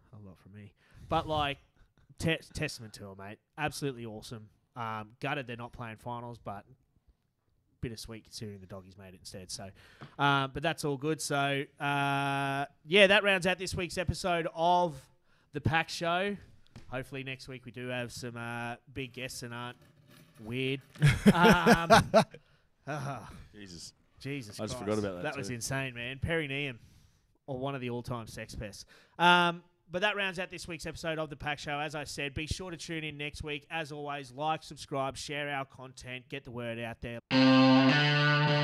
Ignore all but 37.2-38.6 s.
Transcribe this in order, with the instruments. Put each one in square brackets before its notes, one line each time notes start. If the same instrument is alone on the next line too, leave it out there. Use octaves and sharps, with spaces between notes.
[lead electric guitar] C3
D3
D3